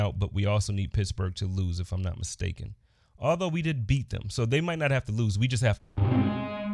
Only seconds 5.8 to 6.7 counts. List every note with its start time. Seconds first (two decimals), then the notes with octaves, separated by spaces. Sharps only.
5.98 G2
6.04 B2
6.11 C4
6.18 G#3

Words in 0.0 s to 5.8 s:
out but we also need pittsburgh to lose if i'm not mistaken. Although we did beat them so they might not have to lose we just have